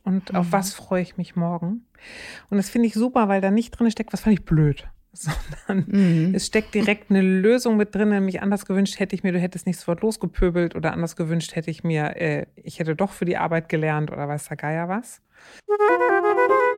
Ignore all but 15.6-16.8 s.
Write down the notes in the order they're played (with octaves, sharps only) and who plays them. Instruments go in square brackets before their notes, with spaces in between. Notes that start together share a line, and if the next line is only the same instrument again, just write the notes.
[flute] G#4
G#4
[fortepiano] F4 [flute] B4
[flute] B4
[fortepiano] F4 [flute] G4
[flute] G#4
[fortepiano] G4
[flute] B4
[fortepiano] G#4 [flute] C5
[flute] B4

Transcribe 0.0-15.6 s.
Und mhm. auf was freue ich mich morgen? Und das finde ich super, weil da nicht drin steckt, was fand ich blöd. sondern mhm. es steckt direkt eine Lösung mit drin, nämlich anders gewünscht hätte ich mir, du hättest nicht sofort losgepöbelt oder anders gewünscht hätte ich mir, äh, ich hätte doch für die Arbeit gelernt oder weiß der Geier was.